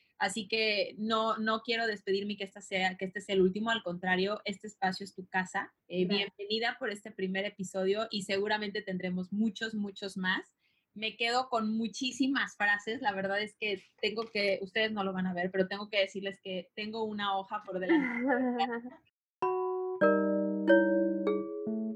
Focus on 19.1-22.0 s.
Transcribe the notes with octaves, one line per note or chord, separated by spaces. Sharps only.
F#4 B5
G3 D#4 A#4 D5
E4 C#5
G#4
A3